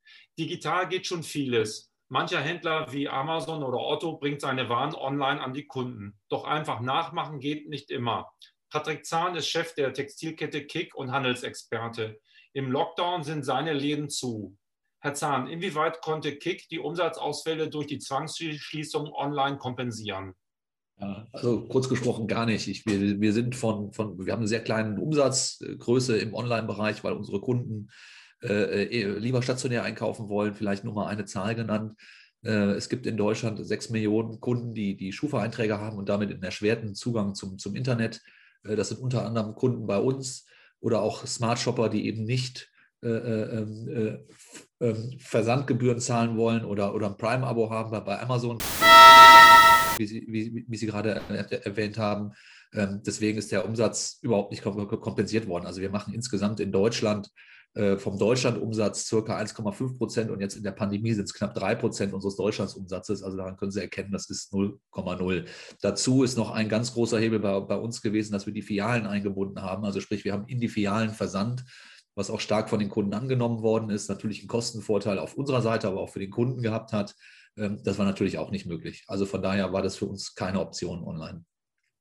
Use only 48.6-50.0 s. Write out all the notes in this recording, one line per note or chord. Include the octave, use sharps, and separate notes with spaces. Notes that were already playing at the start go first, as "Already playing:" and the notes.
E5 A#5